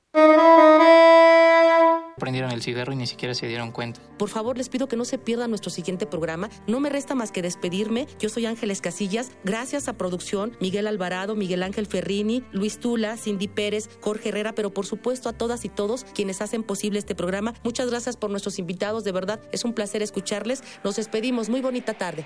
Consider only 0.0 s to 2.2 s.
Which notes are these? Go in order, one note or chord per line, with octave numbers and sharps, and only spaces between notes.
D#4
D#4
E4
D#4
E4